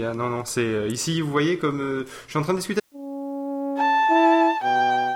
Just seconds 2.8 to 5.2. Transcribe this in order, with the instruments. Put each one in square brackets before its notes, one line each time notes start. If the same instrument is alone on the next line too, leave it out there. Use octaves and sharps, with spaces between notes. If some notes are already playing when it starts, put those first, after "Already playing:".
[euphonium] C#4
[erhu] A5
[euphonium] E4
[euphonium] B2 [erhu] G5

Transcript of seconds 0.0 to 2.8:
hein. Non, non, c'est euh, ici, vous voyez, comme euh, je suis en train de discuter